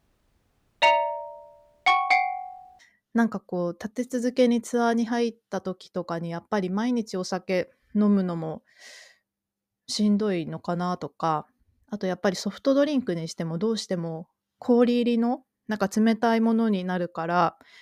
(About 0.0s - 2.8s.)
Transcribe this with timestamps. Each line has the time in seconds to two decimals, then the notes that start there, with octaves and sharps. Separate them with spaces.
0.82 D5 E5 A#5 C#7 F7
1.86 F#5 G5 C#6
2.10 F#5 G5 C7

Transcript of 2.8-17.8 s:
なんかこう立て続けにツアーに入った時とかにやっぱり毎日お酒飲むのもしんどいのかなとかあとやっぱりソフトドリンクにしてもどうしても氷入りのなんか冷たいものになるから